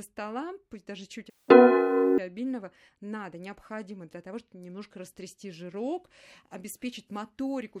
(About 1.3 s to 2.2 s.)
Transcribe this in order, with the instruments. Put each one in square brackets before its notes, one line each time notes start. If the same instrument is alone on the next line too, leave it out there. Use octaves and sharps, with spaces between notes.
[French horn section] B3 [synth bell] C#4 F#4 A#4